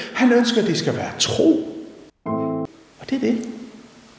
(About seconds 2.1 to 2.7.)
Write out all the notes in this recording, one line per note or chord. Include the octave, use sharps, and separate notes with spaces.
A2 E3 A3 C4 C6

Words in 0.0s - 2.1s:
Han ønsker, at de skal være tro.